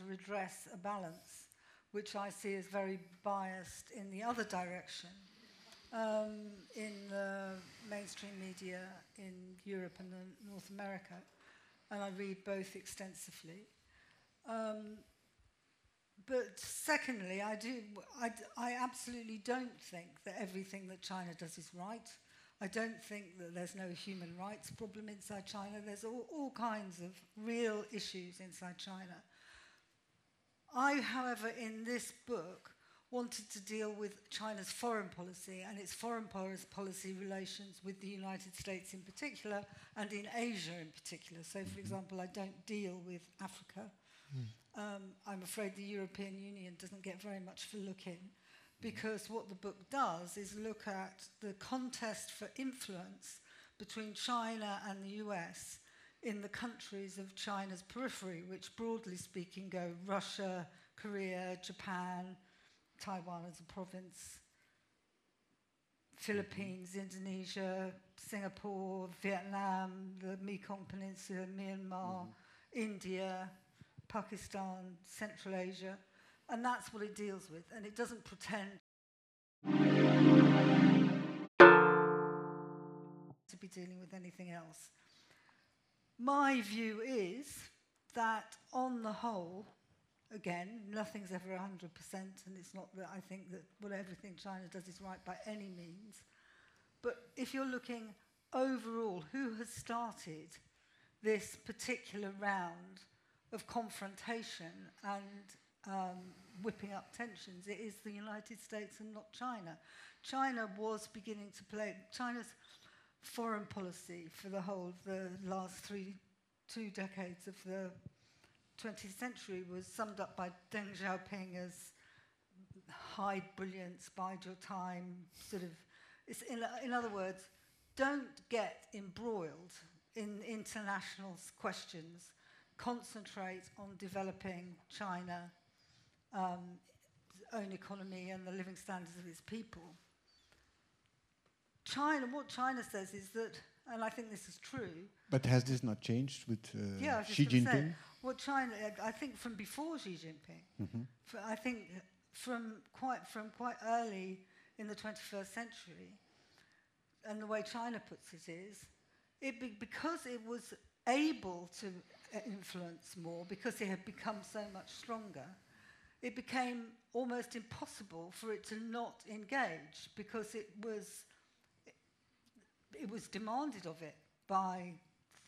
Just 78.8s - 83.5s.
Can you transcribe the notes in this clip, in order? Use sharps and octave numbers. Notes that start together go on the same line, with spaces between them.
D3 F3 G3 C4 D4 D#4
D3 F3 F4 A4 A#4 C#5 F#6